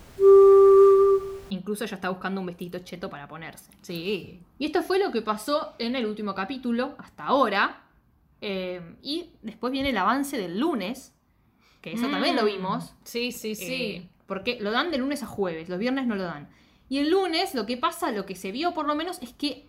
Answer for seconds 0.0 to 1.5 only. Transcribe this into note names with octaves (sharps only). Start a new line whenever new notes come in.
G4